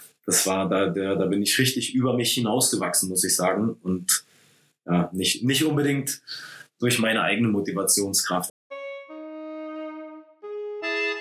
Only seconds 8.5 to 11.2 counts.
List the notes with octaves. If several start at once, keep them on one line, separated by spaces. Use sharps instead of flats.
C#5
D#4
G#4
E4 G#4 A5 A6